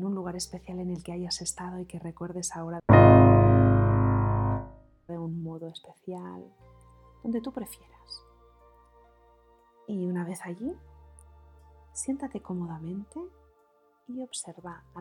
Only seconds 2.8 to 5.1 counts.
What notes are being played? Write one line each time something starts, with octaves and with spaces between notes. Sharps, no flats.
G#1 C3 F4 D#5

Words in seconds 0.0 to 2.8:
un lugar especial en el que hayas estado y que recuerdes ahora